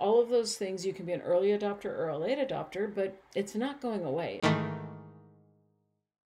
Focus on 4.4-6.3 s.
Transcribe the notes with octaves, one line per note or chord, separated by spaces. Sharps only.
G#2 D#3 E3 A3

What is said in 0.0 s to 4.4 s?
All of those things, you can be an early adopter or a late adopter, but it's not going away.